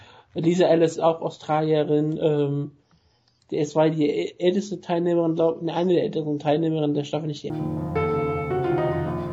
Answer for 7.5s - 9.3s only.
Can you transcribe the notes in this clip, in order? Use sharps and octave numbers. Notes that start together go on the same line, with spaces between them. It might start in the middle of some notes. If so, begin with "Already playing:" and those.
Already playing: A#2 D#3
F#1
F2
D#2 A4
C#3
C#3
C3 F#4
D#3 F4
D#4
F2 F4
A#1